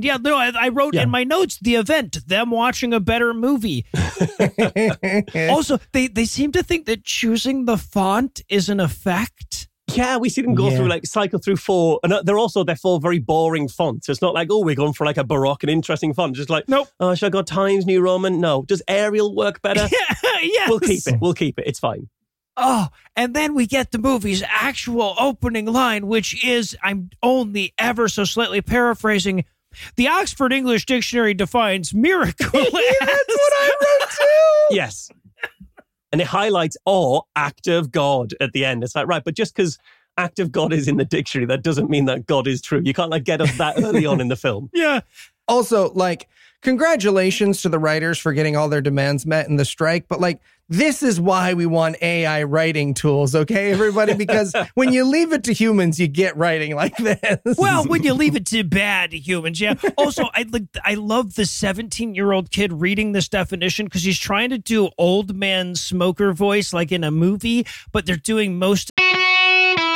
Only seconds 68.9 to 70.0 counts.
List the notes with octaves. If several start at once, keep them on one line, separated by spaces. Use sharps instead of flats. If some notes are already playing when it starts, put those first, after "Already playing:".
F#4
F#4
E4